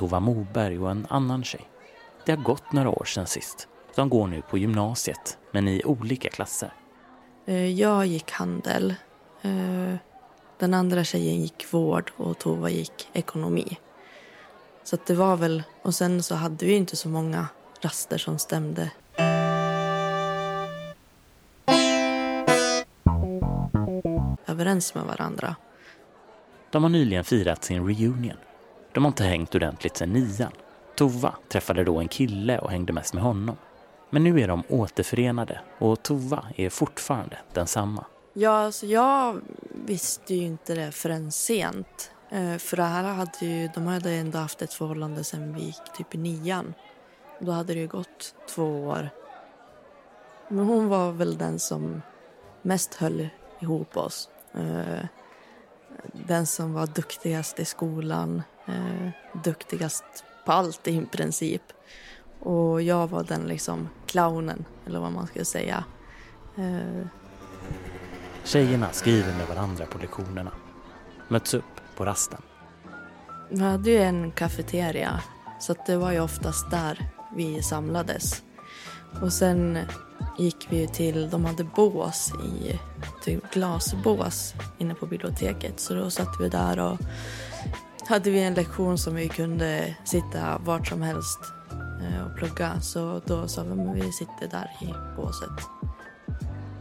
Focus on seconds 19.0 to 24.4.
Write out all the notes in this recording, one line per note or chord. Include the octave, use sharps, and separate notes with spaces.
E3 G4 D5
C4 E4
B3 E4
E2
F#3
F1
G#2
F#3
E3
C2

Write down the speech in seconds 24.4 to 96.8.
överens med varandra. De har nyligen firat sin reunion de har inte hängt ordentligt sedan nian. Tova träffade då en kille och hängde mest med honom. Men nu är de återförenade och Tova är fortfarande densamma. Ja, alltså jag visste ju inte det förrän sent. Eh, för det här hade ju, de hade ändå haft ett förhållande sedan vi gick typ i nian. Då hade det ju gått två år. Men hon var väl den som mest höll ihop oss. Eh, den som var duktigast i skolan, eh, duktigast på allt i princip. Och jag var den liksom clownen, eller vad man ska säga. Eh. Tjejerna skriver med varandra på lektionerna. Möts upp på rasten. Vi hade ju en kafeteria, så det var ju oftast där vi samlades. Och sen gick vi till, de hade bås i, typ glasbås inne på biblioteket. Så då satt vi där och hade vi en lektion som vi kunde sitta vart som helst eh, och plugga. Så då sa vi att vi sitter där i båset.